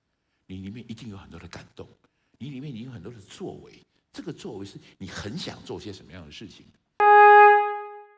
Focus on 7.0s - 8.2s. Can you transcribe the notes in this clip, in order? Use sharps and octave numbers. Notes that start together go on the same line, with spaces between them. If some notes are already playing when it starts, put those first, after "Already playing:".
Already playing: G#4